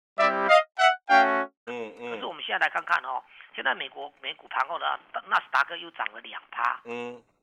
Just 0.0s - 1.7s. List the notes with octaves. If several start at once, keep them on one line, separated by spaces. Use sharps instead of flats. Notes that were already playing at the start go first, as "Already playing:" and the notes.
G3 C4 E4 G4 D5 E5
D#5 F5
E5 F#5
A3 C#4 F#4 F5 G5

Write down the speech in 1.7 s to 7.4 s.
嗯嗯。可是我们现在来看看哦，现在美国美股盘后的纳斯达克又涨了两趴，嗯，